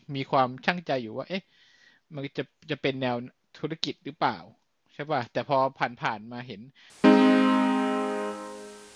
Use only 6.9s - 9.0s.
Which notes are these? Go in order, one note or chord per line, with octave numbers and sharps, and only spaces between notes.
G#3 C4 D#4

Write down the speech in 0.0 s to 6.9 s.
มีความชั่งใจอยู่ว่า เอ๊ะมันจะจะเป็นแนวธุรกิจหรือเปล่าใช่ป่ะแต่พอผ่านผ่านมาเห็น